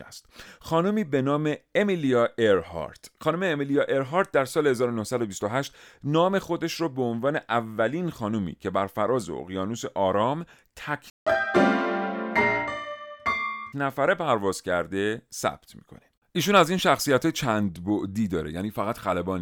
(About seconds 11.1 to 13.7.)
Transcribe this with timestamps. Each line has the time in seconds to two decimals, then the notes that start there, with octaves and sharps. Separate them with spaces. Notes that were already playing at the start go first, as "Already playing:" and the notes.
11.26 D#5 E5 G5 G6
11.54 G3 A3 C4 C#4 F4 D5
12.36 A#1 G#3 D4 A#5 A#6 C7
12.68 D5
13.26 C#6 D6 C7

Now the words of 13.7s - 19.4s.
نفره پرواز کرده ثبت می‌کنه. ایشون از این شخصیت چند بعدی داره یعنی فقط خلبان